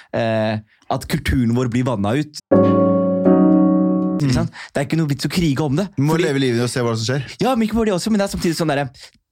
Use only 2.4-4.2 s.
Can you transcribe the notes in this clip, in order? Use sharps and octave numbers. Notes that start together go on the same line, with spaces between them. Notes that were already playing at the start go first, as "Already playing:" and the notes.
G#2 F#3 C#4 C#5
F#3 C#4 D#4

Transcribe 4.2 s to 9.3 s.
Mm. sant? Det er ikke noe vits å krige om det. Du må Fordi- leve livet og se hva som skjer. ja, men ikke bare det også, men det er samtidig sånn derre